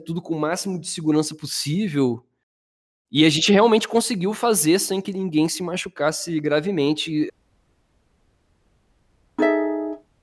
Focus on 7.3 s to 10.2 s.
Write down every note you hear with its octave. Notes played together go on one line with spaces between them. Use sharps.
D#4 G#4 A4 E5